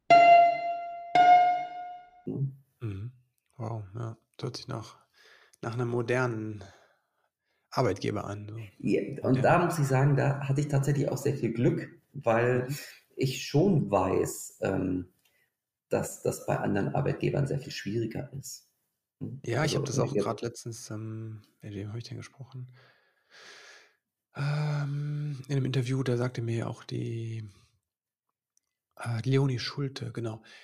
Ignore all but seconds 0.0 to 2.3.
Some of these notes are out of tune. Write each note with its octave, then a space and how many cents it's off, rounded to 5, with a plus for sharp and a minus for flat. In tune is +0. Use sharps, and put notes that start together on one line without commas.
F5 -20
F5 +40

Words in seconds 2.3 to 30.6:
Ne? Mhm. Wow, ja. Das hört sich nach, nach einem modernen Arbeitgeber an. So. Ja, und ja. da muss ich sagen, da hatte ich tatsächlich auch sehr viel Glück, weil ich schon weiß, ähm, dass das bei anderen Arbeitgebern sehr viel schwieriger ist. Ja, also, ich habe das auch gerade letztens, ähm, mit wem habe ich denn gesprochen? Ähm, in einem Interview, da sagte mir auch die äh, Leonie Schulte, genau.